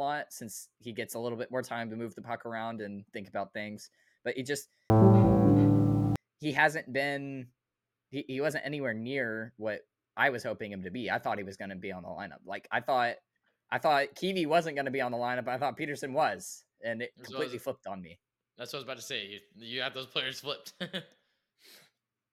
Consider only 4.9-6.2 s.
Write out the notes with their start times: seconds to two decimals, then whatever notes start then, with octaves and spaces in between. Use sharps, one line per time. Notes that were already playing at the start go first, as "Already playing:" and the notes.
Already playing: A2
5.01 G3
5.23 A1
5.45 D3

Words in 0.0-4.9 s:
lot since he gets a little bit more time to move the puck around and think about things. But he just